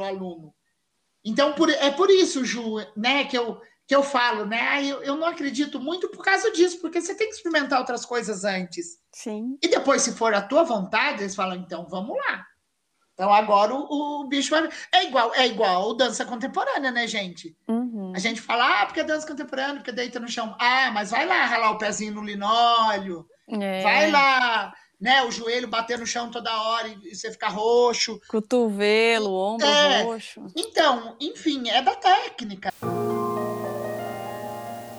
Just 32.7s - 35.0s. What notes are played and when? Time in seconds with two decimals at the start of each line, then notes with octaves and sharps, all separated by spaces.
32.82 A#2 F3 G#3 D6
33.10 C6
33.36 D#5
33.64 D5
33.84 D#5
33.99 F5
34.05 G5
34.26 G#5
34.46 G5
34.67 F5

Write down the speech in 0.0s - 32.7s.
o aluno. Então, por, é por isso, Ju, né, que eu, que eu falo, né? Eu, eu não acredito muito por causa disso, porque você tem que experimentar outras coisas antes. Sim. E depois, se for a tua vontade, eles falam, então vamos lá. Então agora o, o, bicho vai. É igual, é igual dança contemporânea, né, gente? Uhum. A gente fala, ah, porque é dança contemporânea, porque deita no chão. Ah, mas vai lá ralar o pezinho no linóleo, É. vai lá, né? O joelho bater no chão toda hora e, você ficar roxo. Cotovelo, ombro É. roxo. Então, enfim, é da técnica,